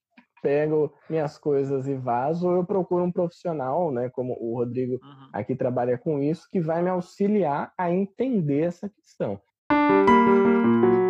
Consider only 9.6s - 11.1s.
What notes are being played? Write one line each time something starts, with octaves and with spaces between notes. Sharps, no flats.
D4
G3
A#3 B5
G3
A#3
A#2
F#3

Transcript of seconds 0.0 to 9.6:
pego minhas coisas e vazo, ou eu procuro um profissional, né, como o Rodrigo uhum. aqui trabalha com isso, que vai me auxiliar a entender essa questão.